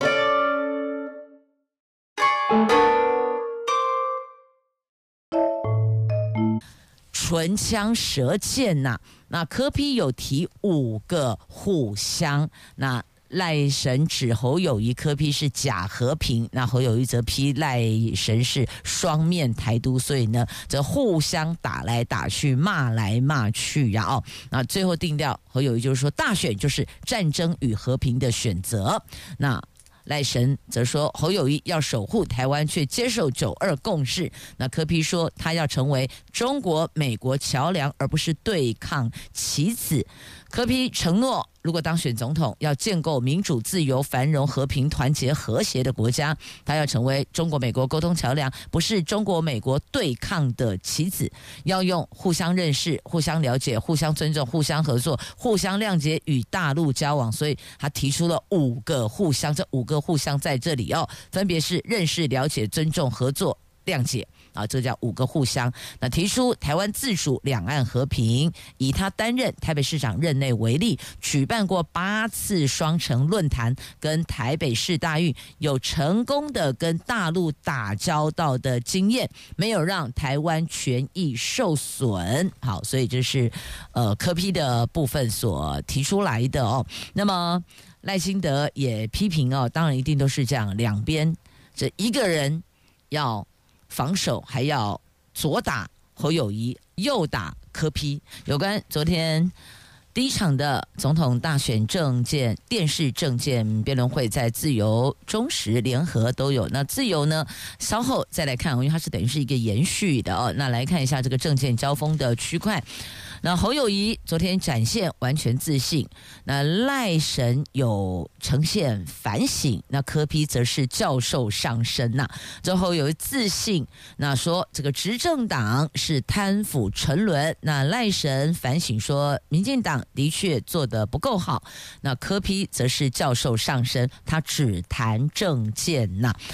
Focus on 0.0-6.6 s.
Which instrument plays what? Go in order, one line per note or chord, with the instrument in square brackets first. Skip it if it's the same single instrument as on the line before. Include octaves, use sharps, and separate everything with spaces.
[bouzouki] C#4 A4 D5
[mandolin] G#4 D5 C#6
[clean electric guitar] A3 A4 G#5
[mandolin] B3 D4 C#5 [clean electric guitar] A#4
[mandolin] C5 D6
[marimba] E4 C#5 D#5 E5 A5
A2
D#5
A3 E4